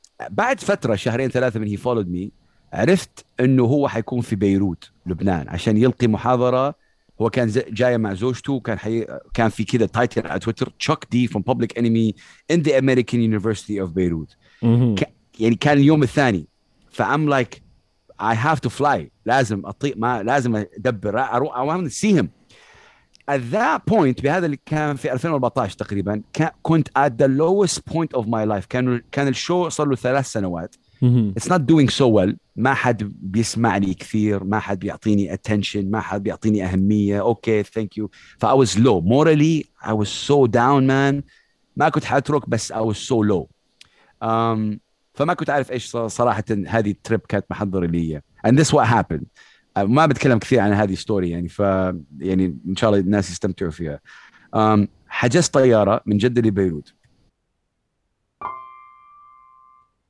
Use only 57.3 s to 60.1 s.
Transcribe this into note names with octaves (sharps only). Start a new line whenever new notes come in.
C6 D6